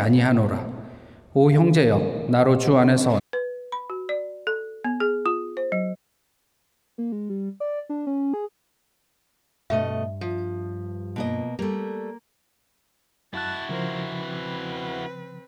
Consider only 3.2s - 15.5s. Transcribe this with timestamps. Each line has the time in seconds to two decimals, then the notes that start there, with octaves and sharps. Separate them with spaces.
3.33 B4
3.72 B5
3.90 F#4
4.09 D5
4.47 A4
4.84 B3
5.00 G#4
5.26 F4
5.57 C5
5.72 F#3
6.98 A#3
7.12 G#3
7.30 G3
7.60 D5
7.89 D4
8.07 C#4
8.34 G#4
9.70 G2 B2 A3 D#5 E5
10.21 F3
11.16 B2 A#3 D#5
11.59 G3 A3 A#3
13.34 F#2 E4 F#4 A5 F#6
13.69 C#3 F3 A#4 C5
14.15 C4 B4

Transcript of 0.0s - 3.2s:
아니하노라. 오 형제여 나로 주 안에서